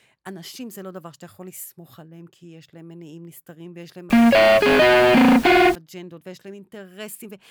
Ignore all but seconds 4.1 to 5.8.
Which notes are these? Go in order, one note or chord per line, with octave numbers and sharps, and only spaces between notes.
A#3
C#5 E5
C4 G#4
F#4 D#5
A#3 C4
F4 F#4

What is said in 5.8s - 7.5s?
אג'נדות, ויש להם אינטרסים,